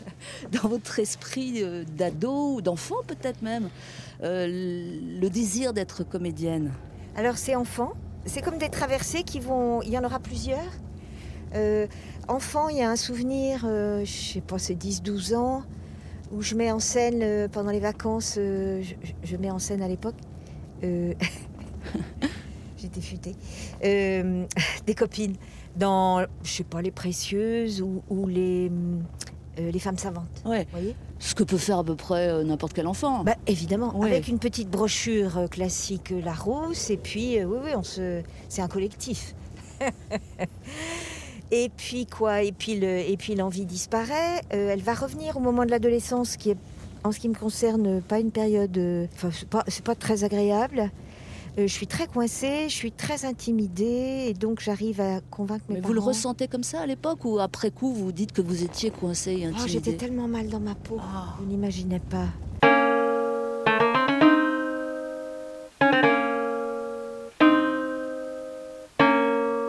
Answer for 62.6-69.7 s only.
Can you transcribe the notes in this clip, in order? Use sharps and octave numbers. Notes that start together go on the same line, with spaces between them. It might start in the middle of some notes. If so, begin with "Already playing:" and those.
A#3 C#4
A3
A#3
C4
C#4
C4 D#4
C#4
C4
A#3 C#4
C4 D#4
A#3 C#4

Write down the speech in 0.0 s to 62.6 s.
dans votre esprit d'ado ou d'enfant peut-être même le désir d'être comédienne? Alors c'est enfant, c'est comme des traversées qui vont, il y en aura plusieurs. Euh, enfant, il y a un souvenir, euh, je sais pas, c'est 10-12 ans, où je mets en scène euh, pendant les vacances, euh, je, je mets en scène à l'époque, j'étais futée, des copines dans, je sais pas, les précieuses ou, ou les, les femmes savantes. Ouais. Vous voyez? Ce que peut faire à peu près n'importe quel enfant. Bah, évidemment, Ouais. avec une petite brochure classique Larousse, et puis, oui, oui, on se... c'est un collectif. et puis quoi? Et puis, le... et puis l'envie disparaît. Euh, elle va revenir au moment de l'adolescence, qui est, en ce qui me concerne, pas une période... euh, Enfin, c'est pas, très agréable. Euh, je suis très coincée, je suis très intimidée, et donc j'arrive à convaincre mes Mais parents. vous le ressentez comme ça à l'époque ou après coup vous dites que vous étiez coincé et Oh, intimidé j'étais tellement mal dans ma peau, Ah. vous n'imaginez pas.